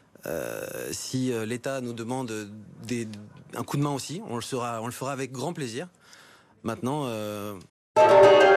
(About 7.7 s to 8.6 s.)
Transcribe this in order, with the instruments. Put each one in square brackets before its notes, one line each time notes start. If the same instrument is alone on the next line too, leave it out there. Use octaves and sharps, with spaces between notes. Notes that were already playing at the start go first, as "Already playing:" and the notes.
[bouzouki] F3 A3 A4 [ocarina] D#5
[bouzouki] C3 A3 [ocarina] D5
[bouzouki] D#4 F#4 G#4
C#4 G4 F5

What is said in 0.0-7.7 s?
Euh, si euh, l'État nous demande un coup de main aussi, on le, fera avec grand plaisir. Maintenant,